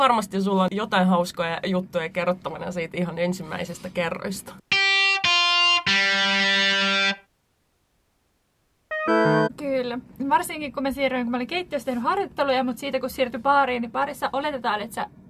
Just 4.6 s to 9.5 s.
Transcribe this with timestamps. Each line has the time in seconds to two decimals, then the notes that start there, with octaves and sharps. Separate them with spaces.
4.73 G4
5.25 F4
5.88 G3
8.91 D#5
9.08 A3 E4 B4 G6
9.25 D#3